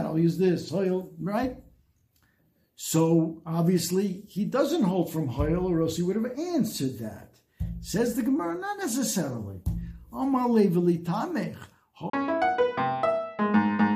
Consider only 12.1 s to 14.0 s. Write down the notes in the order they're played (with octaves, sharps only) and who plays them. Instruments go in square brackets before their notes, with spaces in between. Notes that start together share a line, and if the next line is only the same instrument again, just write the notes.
[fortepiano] C#4
E4
F#5
B4
C3
E5
G#3
G#2
G#2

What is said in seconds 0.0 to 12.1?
I'll use this hoil, right? So obviously he doesn't hold from Hoyle, or else he would have answered that. Says the Gemara, not necessarily.